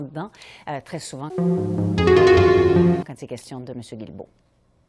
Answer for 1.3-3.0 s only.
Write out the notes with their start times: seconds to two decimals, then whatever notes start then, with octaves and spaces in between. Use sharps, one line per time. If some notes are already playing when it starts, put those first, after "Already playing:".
Already playing: F#4
1.38 F3
1.57 G#2
1.78 G#2
1.98 F2 G#4
2.07 F#4
2.17 D#3 F4
2.27 F#4
2.37 F#2 F4
2.56 F#2
2.76 F3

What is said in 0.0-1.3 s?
dedans euh, très souvent